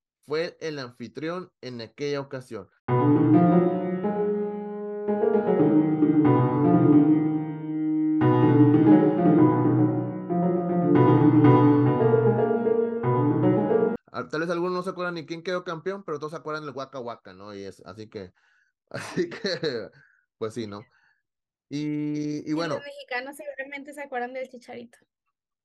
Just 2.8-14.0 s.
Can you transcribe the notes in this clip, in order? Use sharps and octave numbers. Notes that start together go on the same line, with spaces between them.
B2
D3
D#3
F3
F#3
G#3
G#3
A#3
G#3
F#3
D#3
D#3
D3
B2
B2
D3
F3
D#3
D3
D#3
B2
D#3
D3
D#3
G#3
F#3
F3
D#3
B2
B2
D#3
F#3
F3
F#3
F3
F3
D3
B2
D#3
D#3
D3
B2
D3
B2
A#3
A#3
G#3
A#3
A#3
B2
D3
D#3
F#3
G#3
A#3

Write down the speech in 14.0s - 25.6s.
Ah, Tal vez algunos no se acuerdan ni quién quedó campeón, pero todos se acuerdan del Waka Waka, ¿no? Y es así que, así que, pues sí, ¿no? Y, y Y los bueno, mexicanos seguramente se acuerdan del Chicharito.